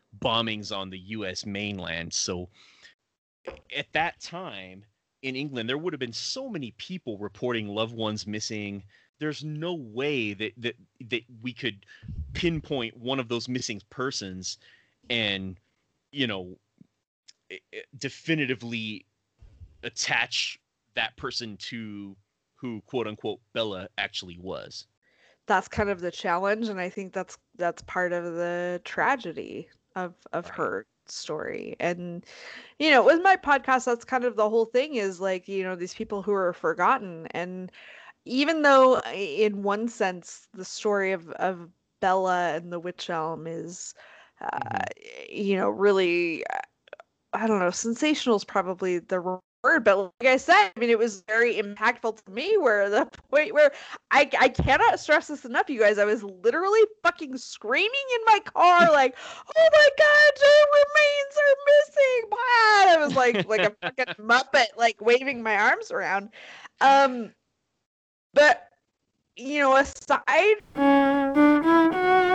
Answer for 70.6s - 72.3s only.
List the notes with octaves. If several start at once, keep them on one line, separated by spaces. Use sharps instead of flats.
C#4
D4
E4
F#4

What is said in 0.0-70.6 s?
bombings on the U.S. mainland. So at that time in England, there would have been so many people reporting loved ones missing. There's no way that that that we could pinpoint one of those missing persons and you know i- i- definitively attach that person to who quote unquote Bella actually was. That's kind of the challenge and I think that's that's part of the tragedy of of Right. her story. And you know, with my podcast that's kind of the whole thing is like, you know, these people who are forgotten and even though in one sense the story of of Bella and the witch elm is uh, you know, really uh, I don't know, sensational is probably the word, but like I said, I mean, it was very impactful to me. Where the point where I I cannot stress this enough, you guys. I was literally fucking screaming in my car, like, "Oh my god, her remains are missing!" Blah! I was like like a fucking muppet, like waving my arms around. Um, but you know, aside